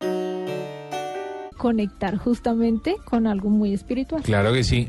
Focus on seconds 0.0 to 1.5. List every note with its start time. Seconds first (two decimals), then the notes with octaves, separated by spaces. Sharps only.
0.01 F#3 D#4
0.47 D3
0.92 D4 F#4
1.15 G4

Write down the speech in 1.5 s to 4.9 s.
conectar justamente con algo muy espiritual. Claro que sí.